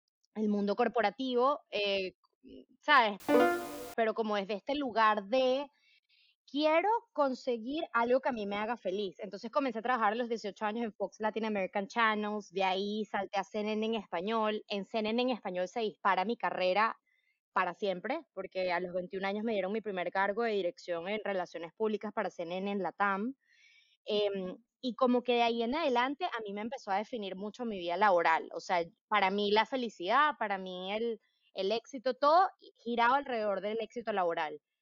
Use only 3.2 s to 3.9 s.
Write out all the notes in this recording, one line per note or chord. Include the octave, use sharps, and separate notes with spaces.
D4
B3
F4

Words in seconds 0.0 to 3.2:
el mundo corporativo, eh, ¿sabes?